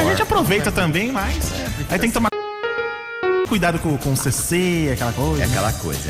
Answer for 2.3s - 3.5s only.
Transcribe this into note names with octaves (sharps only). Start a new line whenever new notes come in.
G#4
A#4
A#4
F#4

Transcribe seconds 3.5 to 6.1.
cuidado com, com o CC, aquela coisa. É aquela coisa,